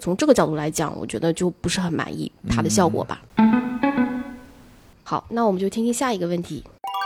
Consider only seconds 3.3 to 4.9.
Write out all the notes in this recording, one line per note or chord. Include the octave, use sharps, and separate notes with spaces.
A3
B3
C#4
B3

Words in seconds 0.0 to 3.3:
从这个角度来讲，我觉得就不是很满意它的效果吧。